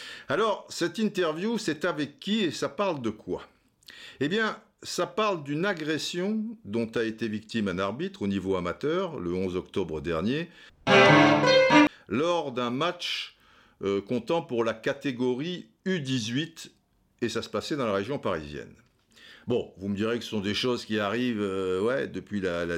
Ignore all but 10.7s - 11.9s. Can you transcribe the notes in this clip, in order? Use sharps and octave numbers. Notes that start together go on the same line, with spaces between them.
B2 G3 A3
G#2 D3
B4 C5
A#3 C#4 D4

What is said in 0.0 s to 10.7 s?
Alors, cette interview, c'est avec qui et ça parle de quoi? Eh bien, ça parle d'une agression dont a été victime un arbitre au niveau amateur le 11 octobre dernier